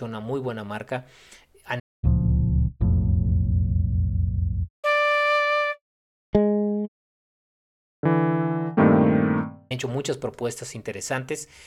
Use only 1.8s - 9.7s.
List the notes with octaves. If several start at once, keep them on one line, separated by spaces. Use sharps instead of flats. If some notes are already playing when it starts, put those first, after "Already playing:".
D1 C#2 A#2 F3
E1 B1 F2 A2
D5
G#3
D3 E3
G2 A#2 D#3 A3 A#3 C4